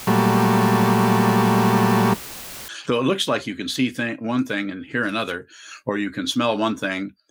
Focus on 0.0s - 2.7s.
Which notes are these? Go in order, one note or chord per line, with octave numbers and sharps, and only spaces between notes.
A#2 F#3 G3 A3